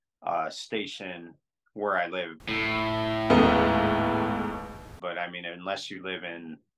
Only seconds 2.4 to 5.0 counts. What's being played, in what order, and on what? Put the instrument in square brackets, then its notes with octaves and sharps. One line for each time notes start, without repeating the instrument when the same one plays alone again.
[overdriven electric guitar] A2
[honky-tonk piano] D#2 G#2 B3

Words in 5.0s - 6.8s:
But I mean, unless you live in